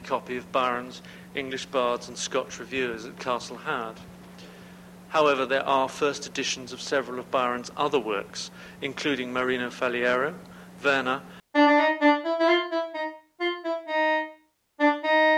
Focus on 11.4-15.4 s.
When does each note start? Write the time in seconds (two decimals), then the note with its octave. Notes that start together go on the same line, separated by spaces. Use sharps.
11.55 D4
11.67 D4
11.78 D#4
12.01 D4
12.25 E4
12.40 E4
12.48 F4
12.71 E4
12.94 D#4
13.40 F4
13.64 E4
13.88 D#4
14.80 D4
15.04 D#4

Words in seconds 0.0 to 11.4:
copy of Byron's English Bards and Scotch Reviewers at Castle Howard. However, there are first editions of several of Byron's other works, including Marino Faliero, Werner,